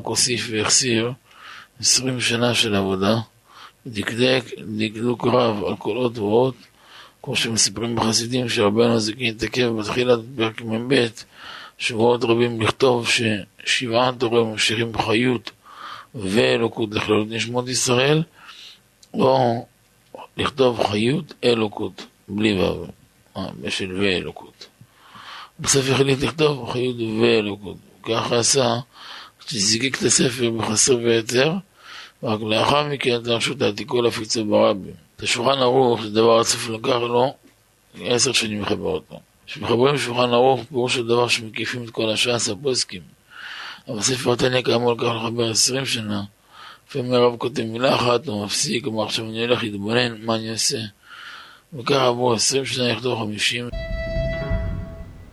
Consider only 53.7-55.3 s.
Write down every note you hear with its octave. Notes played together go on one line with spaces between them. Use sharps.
A#2 E5
A#2 E5
G#2
B2
F#3
E3
C#3
F#2
E2